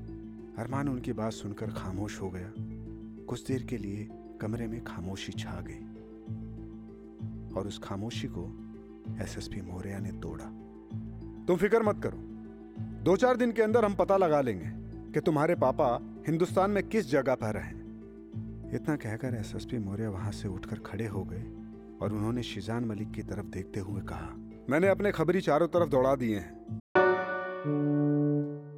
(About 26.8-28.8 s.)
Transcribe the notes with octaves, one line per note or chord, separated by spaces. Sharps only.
F#3 F#4 D5
D3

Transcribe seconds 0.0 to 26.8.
अरमान उनकी बात सुनकर खामोश हो गया। कुछ देर के लिए कमरे में खामोशी छा गई। और उस खामोशी को एसएसपी मौर्या ने तोड़ा। तुम फ़िक्र मत करो। दो चार दिन के अंदर हम पता लगा लेंगे कि तुम्हारे पापा हिंदुस्तान में किस जगह पर हैं। इतना कहकर एसएसपी मौर्य वहाँ से उठकर खड़े हो गए और उन्होंने शिजान मलिक की तरफ़ देखते हुए कहा, मैंने अपने खबरी चारों तरफ़ दौड़ा दिए हैं।